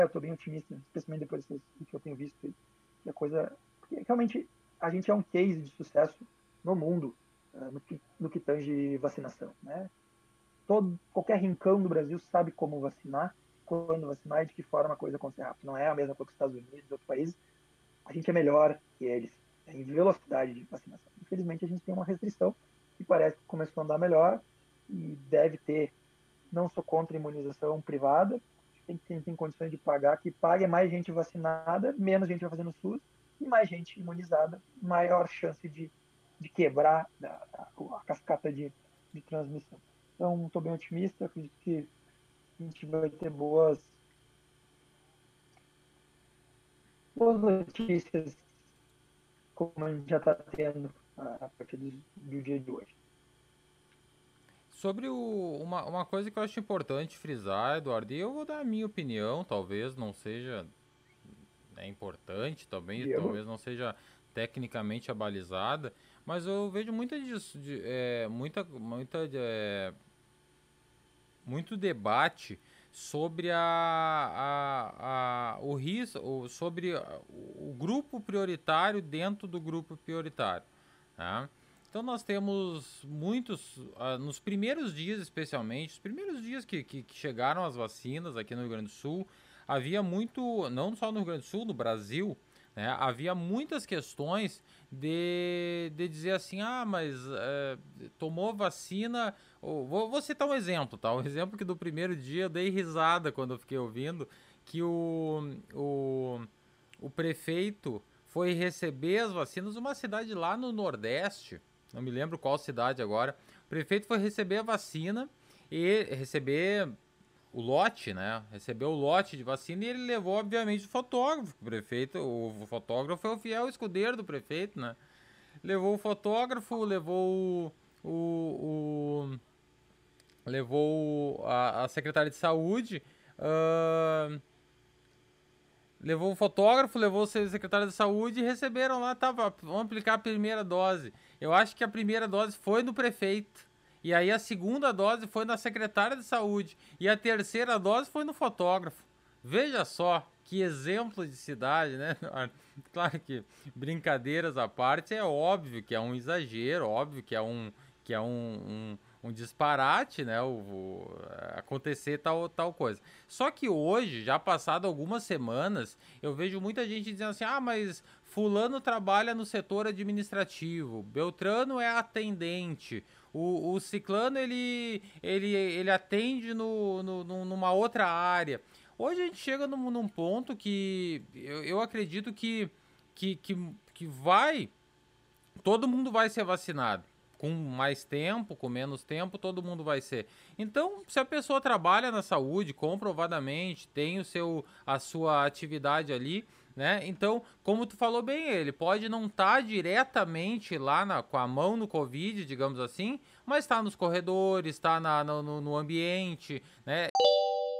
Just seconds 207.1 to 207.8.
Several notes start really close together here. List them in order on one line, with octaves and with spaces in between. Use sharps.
G5 B4 D5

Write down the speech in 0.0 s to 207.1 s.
Eu estou bem otimista, especialmente depois do que eu tenho visto. Que a coisa. Porque realmente a gente é um case de sucesso no mundo uh, no, que, no que tange vacinação. Né? Todo, qualquer rincão do Brasil sabe como vacinar, quando vacinar e de que forma a coisa acontecer rápido. Não é a mesma coisa que os Estados Unidos outros países. A gente é melhor que eles em velocidade de vacinação. Infelizmente, a gente tem uma restrição que parece que começou a andar melhor e deve ter, não sou contra a imunização privada, tem que tem condições de pagar, que pague mais gente vacinada, menos gente vai fazer no SUS, e mais gente imunizada, maior chance de, de quebrar a, a, a cascata de, de transmissão. Então, estou bem otimista, acredito que a gente vai ter boas, boas notícias, como a gente já está tendo a partir do, do, dia de hoje. Sobre o, uma, uma coisa que eu acho importante frisar, Eduardo, e eu vou dar a minha opinião, talvez não seja é importante também, talvez não seja tecnicamente abalizada, mas eu vejo muita disso, de, é, muita, muita é, muito debate sobre a, a, a, o risco, sobre o grupo prioritário dentro do grupo prioritário. Tá? Então nós temos muitos, uh, nos primeiros dias especialmente, os primeiros dias que, que, que, chegaram as vacinas aqui no Rio Grande do Sul, havia muito, não só no Rio Grande do Sul, no Brasil, né, havia muitas questões de, de dizer assim, ah, mas é, tomou vacina. Vou, vou citar um exemplo, tá? Um exemplo que do primeiro dia eu dei risada quando eu fiquei ouvindo que o, o, o prefeito foi receber as vacinas uma cidade lá no Nordeste, não me lembro qual cidade agora. O prefeito foi receber a vacina e receber o lote, né? Recebeu o lote de vacina e ele levou, obviamente, o fotógrafo. O prefeito, o fotógrafo é o fiel escudeiro do prefeito, né? Levou o fotógrafo, levou o. o, o levou a, a secretária de saúde. Uh, levou o fotógrafo, levou o secretário de saúde e receberam lá, tava, vamos aplicar a primeira dose. Eu acho que a primeira dose foi no prefeito. E aí a segunda dose foi na secretária de saúde. E a terceira dose foi no fotógrafo. Veja só que exemplo de cidade, né? Claro que brincadeiras à parte, é óbvio que é um exagero, óbvio que é um, que é um, um, um disparate, né? O, o, acontecer tal, tal coisa. Só que hoje, já passado algumas semanas, eu vejo muita gente dizendo assim: ah, mas Fulano trabalha no setor administrativo, Beltrano é atendente, o, o Ciclano ele, ele, ele atende no, no, numa outra área. Hoje a gente chega num, num ponto que eu, eu acredito que, que, que, que vai. Todo mundo vai ser vacinado com mais tempo, com menos tempo, todo mundo vai ser. Então, se a pessoa trabalha na saúde, comprovadamente, tem o seu a sua atividade ali, né? Então, como tu falou bem, ele pode não estar tá diretamente lá na, com a mão no Covid, digamos assim, mas está nos corredores, está no, no ambiente, né?